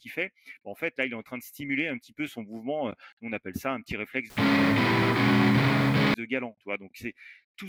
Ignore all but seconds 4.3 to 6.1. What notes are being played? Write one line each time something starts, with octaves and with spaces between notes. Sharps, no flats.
G#2 F3 A3 C#4
A#2 G3 B3 E4 G4
B2 G#3 C#4 F#4
C3 D#3 G#3 C#4
D#3 G#3 C#4